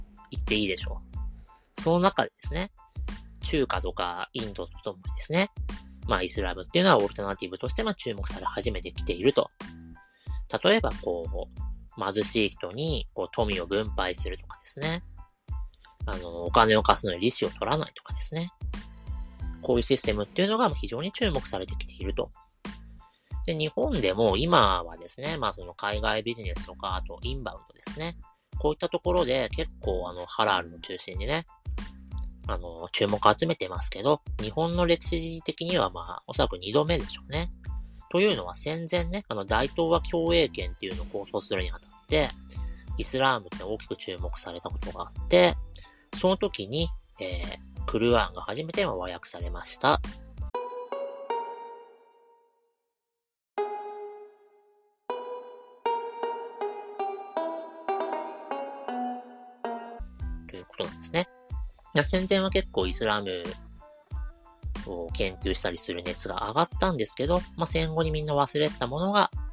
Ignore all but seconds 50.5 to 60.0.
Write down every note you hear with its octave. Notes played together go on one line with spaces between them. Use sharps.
B4
C#5
A#4
G#4
B4
A#4
A#4
G#4
G4
E4
G4
E4
D#4
C#4
B3
A#3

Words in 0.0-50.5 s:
言っていいでしょう。その中でですね、中華とかインドとともにですね、まあイスラムっていうのはオルタナティブとしてま注目され始めてきていると。例えばこう、貧しい人にこう富を分配するとかですね。あの、お金を貸すのに利子を取らないとかですね。こういうシステムっていうのが非常に注目されてきていると。で、日本でも今はですね、まあその海外ビジネスとか、あとインバウンドですね。こういったところで結構あのハラールを中心にね、あの、注目を集めてますけど、日本の歴史的にはまあ、おそらく2度目でしょうね。というのは戦前ね、あの大東亜共栄圏っていうのを構想するにあたって、イスラームって大きく注目されたことがあって、その時に、えー、クルアンが初めて和訳されました。